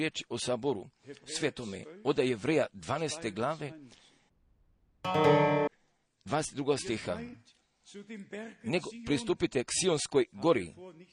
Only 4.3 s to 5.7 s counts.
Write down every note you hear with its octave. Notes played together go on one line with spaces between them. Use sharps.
F#3
D#3
D3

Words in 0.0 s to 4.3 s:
riječi o saboru, svetome, od jevreja 12. glave,